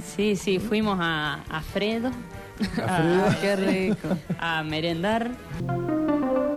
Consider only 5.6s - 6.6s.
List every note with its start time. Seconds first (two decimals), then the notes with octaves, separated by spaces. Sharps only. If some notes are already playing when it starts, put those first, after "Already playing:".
Already playing: C3 F3
5.69 F4
5.88 D#4
6.08 D4
6.22 C4
6.36 D4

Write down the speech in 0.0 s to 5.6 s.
Sí, sí, fuimos a, a Fredo. Fredo? Ah, qué rico. a merendar.